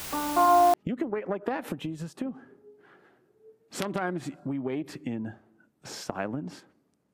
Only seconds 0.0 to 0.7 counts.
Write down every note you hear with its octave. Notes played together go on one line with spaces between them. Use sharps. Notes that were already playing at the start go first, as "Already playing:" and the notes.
D4
F4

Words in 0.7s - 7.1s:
You can wait like that for Jesus too. Sometimes we wait in silence,